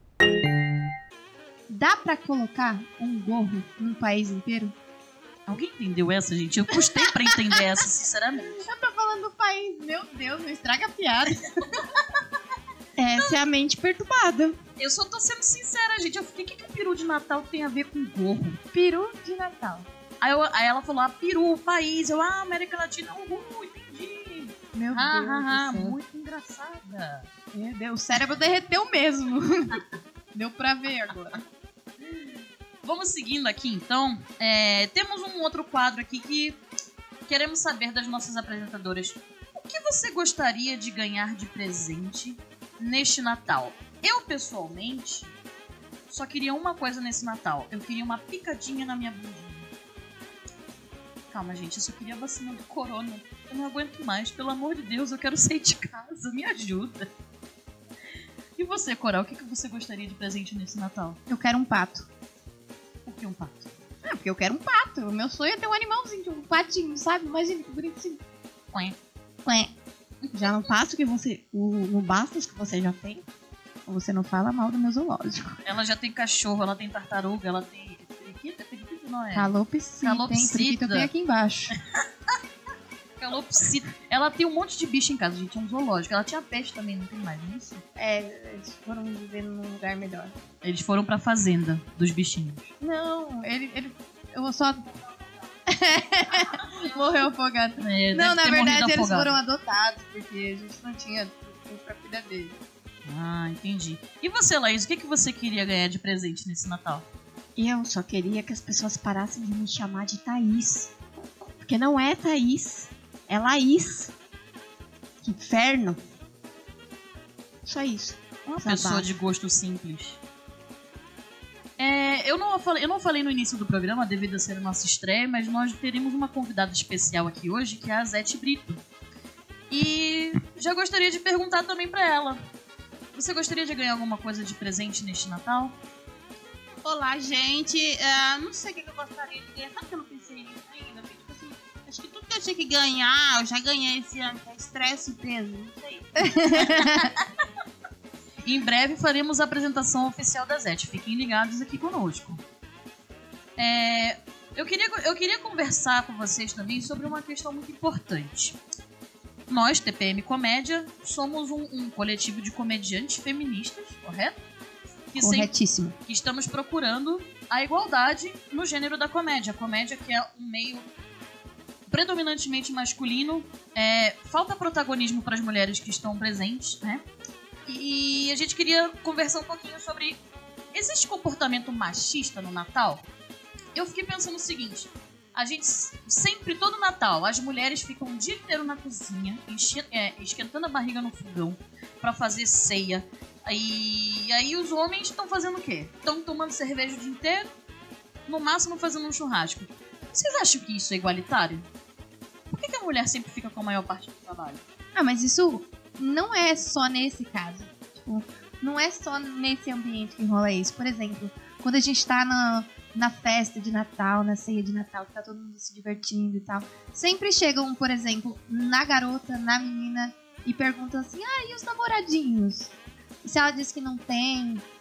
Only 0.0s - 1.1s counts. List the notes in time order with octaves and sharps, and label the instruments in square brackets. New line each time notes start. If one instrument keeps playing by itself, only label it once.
[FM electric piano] F3 G#3 [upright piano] A#6 F7
[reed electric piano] D3 [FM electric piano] G5 C7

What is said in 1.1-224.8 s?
Dá pra colocar um gorro num país inteiro? Alguém entendeu essa, gente? Eu custei pra entender essa, sinceramente. Eu tô falando do país, meu Deus, não estraga a piada. Essa é a mente perturbada. Eu só tô sendo sincera, gente. Eu fiquei, o que, que o peru de Natal tem a ver com gorro? Peru de Natal. Aí, eu- aí ela falou, ah, peru, país. Eu, ah, América Latina, uhul, entendi. Meu Ah, Deus ah, ah, muito engraçada. Meu Deus, o cérebro derreteu mesmo. Deu pra ver agora. Vamos seguindo aqui, então. É, temos um outro quadro aqui que queremos saber das nossas apresentadoras. O que você gostaria de ganhar de presente neste Natal? Eu, pessoalmente, só queria uma coisa nesse Natal. Eu queria uma picadinha na minha bundinha. Calma, gente, eu só queria a vacina do corona. Eu não aguento mais. Pelo amor de Deus, eu quero sair de casa. Me ajuda. E você, Coral, o que você gostaria de presente nesse Natal? Eu quero um pato. Por que um pato? Ah, porque eu quero um pato. O meu sonho é ter um animalzinho, um patinho, sabe? Imagina que bonitinho. Ué. Ué. Já não passa o que você. O, não basta que você já tem. Você não fala mal do meu zoológico. Ela já tem cachorro, ela tem tartaruga, ela tem. Periquita? Periquita não é? Calopsita. Calopsita. Tenho aqui embaixo. Calopsita. Ela tem um monte de bicho em casa, gente. É um zoológico. Ela tinha peste também, não tem mais, não é isso? É, eles foram viver num lugar melhor. Eles foram pra fazenda dos bichinhos. Não, ele. ele eu vou só. Morreu afogado. É, Não, na verdade eles afogado. foram adotados, porque a gente não tinha tempo pra cuidar deles. Ah, entendi. E você, Laís, o que, que você queria ganhar de presente nesse Natal? Eu só queria que as pessoas parassem de me chamar de Thaís. Porque não é Thaís, é Laís. Que inferno. Só isso. Uma pessoa de gosto simples. É, eu, não falei, eu não falei no início do programa, devido a ser a nossa estreia, mas nós teremos uma convidada especial aqui hoje, que é a Zete Brito. E já gostaria de perguntar também pra ela. Você gostaria de ganhar alguma coisa de presente neste Natal? Olá, gente. Ah, não sei o que eu gostaria de ganhar. Sabe que eu não pensei nisso ainda? Porque, tipo assim, acho que tudo que eu tinha que ganhar, eu já ganhei esse ano. é estresse e peso. Não sei. Em breve faremos a apresentação oficial da Zete. Fiquem ligados aqui conosco. É, eu, queria, eu queria conversar com vocês também sobre uma questão muito importante. Nós, TPM Comédia, somos um, um coletivo de comediantes feministas, correto? Que, sempre- Corretíssimo. que estamos procurando a igualdade no gênero da comédia. A comédia que é um meio predominantemente masculino. É, falta protagonismo para as mulheres que estão presentes, né? E a gente queria conversar um pouquinho sobre. Existe comportamento machista no Natal? Eu fiquei pensando o seguinte. A gente sempre, todo Natal, as mulheres ficam o dia inteiro na cozinha, é, esquentando a barriga no fogão para fazer ceia. E aí os homens estão fazendo o quê? Estão tomando cerveja o dia inteiro, no máximo fazendo um churrasco. Vocês acham que isso é igualitário? Por que, que a mulher sempre fica com a maior parte do trabalho? Ah, mas isso não é só nesse caso. Tipo, não é só nesse ambiente que rola isso. Por exemplo, quando a gente tá na, na festa de Natal, na ceia de Natal, que tá todo mundo se divertindo e tal. Sempre chegam, por exemplo, na garota, na menina, e perguntam assim: ah, e os namoradinhos? E se ela diz que não tem,